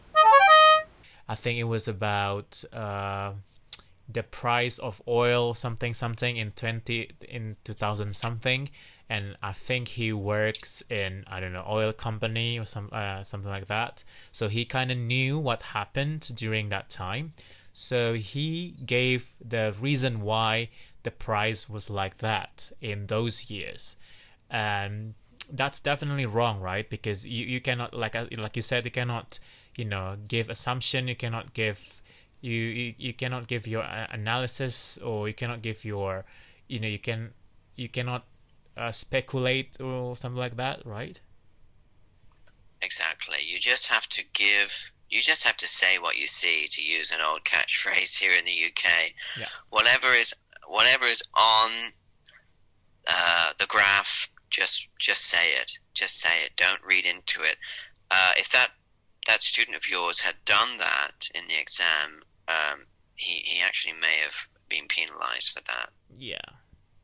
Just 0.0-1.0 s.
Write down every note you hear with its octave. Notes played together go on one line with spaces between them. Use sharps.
D#5
A4
C#5
G5
D#5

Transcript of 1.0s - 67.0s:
I think it was about uh, the price of oil, something something in twenty in two thousand something, and I think he works in I don't know oil company or some uh, something like that. So he kind of knew what happened during that time. So he gave the reason why the price was like that in those years, and that's definitely wrong, right? Because you, you cannot like uh, like you said, you cannot you know give assumption, you cannot give you you, you cannot give your uh, analysis or you cannot give your you know you can you cannot uh, speculate or something like that, right? Exactly. You just have to give. You just have to say what you see. To use an old catchphrase here in the UK, yeah. whatever is whatever is on uh, the graph just just say it. Just say it. Don't read into it. Uh, if that that student of yours had done that in the exam, um, he he actually may have been penalised for that. Yeah.